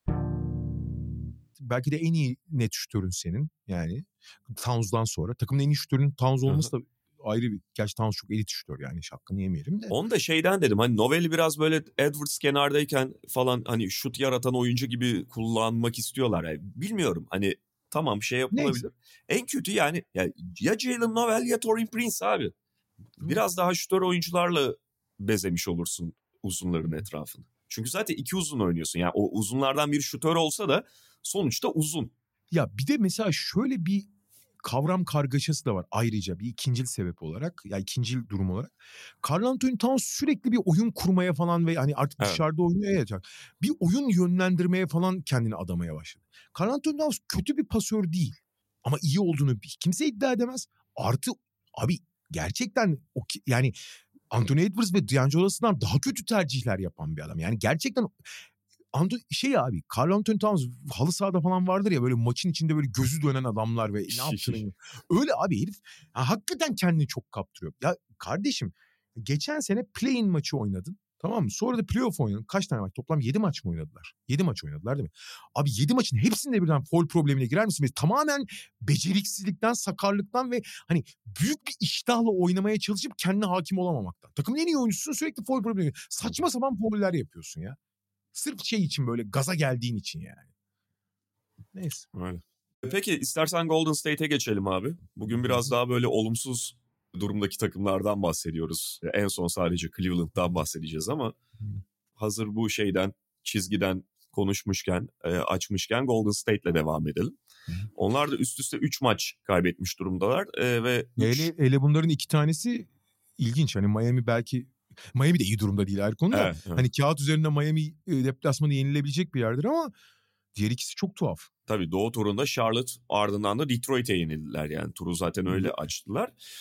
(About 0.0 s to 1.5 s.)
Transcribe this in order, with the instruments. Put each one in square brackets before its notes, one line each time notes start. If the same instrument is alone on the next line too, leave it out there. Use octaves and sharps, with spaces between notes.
[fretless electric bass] D#2 A#2 D3 F3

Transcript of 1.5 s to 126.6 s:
Belki de en iyi net şutörün senin yani. Towns'dan sonra. Takımın en iyi şutörün Towns olması da ayrı bir... Gerçi Towns çok elit şutör yani hakkını yemeyelim de. Onu da şeyden dedim hani Novel'i biraz böyle Edwards kenardayken falan hani şut yaratan oyuncu gibi kullanmak istiyorlar. Yani bilmiyorum hani tamam şey yapılabilir. Neyse. En kötü yani ya, ya Jalen Novel ya Torin Prince abi. Biraz daha şutör oyuncularla bezemiş olursun uzunların etrafını. Çünkü zaten iki uzun oynuyorsun. Yani o uzunlardan bir şutör olsa da sonuçta uzun. Ya bir de mesela şöyle bir kavram kargaşası da var ayrıca bir ikincil sebep olarak ya ikincil durum olarak. Carl Anthony Towns sürekli bir oyun kurmaya falan ve hani artık evet. dışarıda oynuyor ya bir oyun yönlendirmeye falan kendini adamaya başladı. Carl Anthony Towns kötü bir pasör değil ama iyi olduğunu kimse iddia edemez. Artı abi gerçekten o yani Anthony Edwards ve D'Angelo daha kötü tercihler yapan bir adam. Yani gerçekten Anto şey abi Carl Anthony Towns halı sahada falan vardır ya böyle maçın içinde böyle gözü dönen adamlar ve ne yaptığını. Öyle abi herif ya, hakikaten kendini çok kaptırıyor. Ya kardeşim geçen sene play-in maçı oynadın Tamam mı? Sonra da playoff oynadı. Kaç tane maç? Toplam 7 maç mı oynadılar? 7 maç oynadılar değil mi? Abi 7 maçın hepsinde birden foul problemine girer misin? Tamamen beceriksizlikten, sakarlıktan ve hani büyük bir iştahla oynamaya çalışıp kendine hakim olamamaktan. Takımın en iyi oyuncusun sürekli foul problemi. Saçma sapan fauller yapıyorsun ya. Sırf şey için böyle gaza geldiğin için yani. Neyse. Öyle. Peki istersen Golden State'e geçelim abi. Bugün biraz daha böyle olumsuz durumdaki takımlardan bahsediyoruz. En son sadece Cleveland'dan bahsedeceğiz ama hazır bu şeyden çizgiden konuşmuşken, e, açmışken Golden State'le devam edelim. Onlar da üst üste 3 maç kaybetmiş durumdalar e, ve üç- Hele, hele bunların iki tanesi ilginç. Hani Miami belki Miami de iyi durumda değil her konuda. Evet, evet. Hani kağıt üzerinde Miami e, deplasmanı yenilebilecek bir yerdir ama diğer ikisi çok tuhaf. Tabii Doğu turunda Charlotte ardından da Detroit'e yenildiler yani turu zaten öyle açtılar